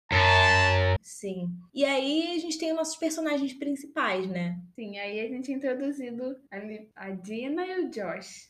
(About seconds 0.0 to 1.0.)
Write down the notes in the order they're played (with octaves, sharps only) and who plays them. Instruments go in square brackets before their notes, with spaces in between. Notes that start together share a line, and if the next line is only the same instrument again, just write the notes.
[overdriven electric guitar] F#2 [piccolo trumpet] A5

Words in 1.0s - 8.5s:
Sim. E aí a gente tem os nossos personagens principais, né? Sim, aí a gente é introduzido ali a Dina e o Josh.